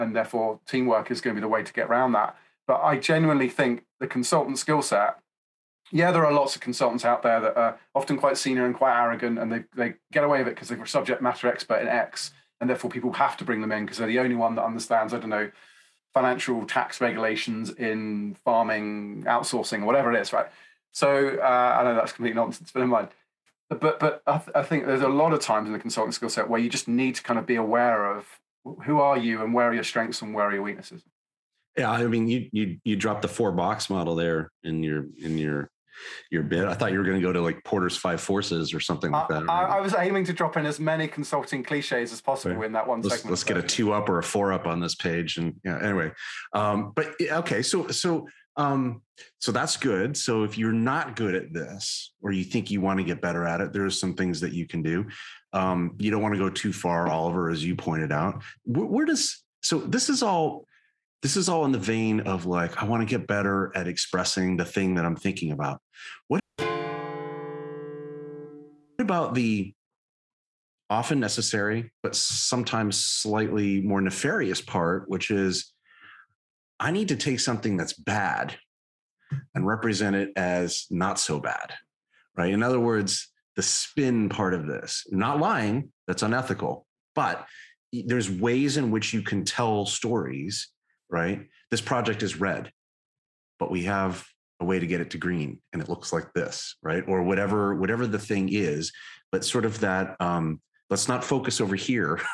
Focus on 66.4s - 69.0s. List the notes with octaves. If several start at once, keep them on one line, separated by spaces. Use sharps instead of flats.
D3 E3 F4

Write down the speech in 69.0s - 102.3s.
about the often necessary, but sometimes slightly more nefarious part, which is I need to take something that's bad and represent it as not so bad, right? In other words, the spin part of this, not lying, that's unethical, but there's ways in which you can tell stories, right? This project is red but we have a way to get it to green and it looks like this right or whatever whatever the thing is but sort of that um, let's not focus over here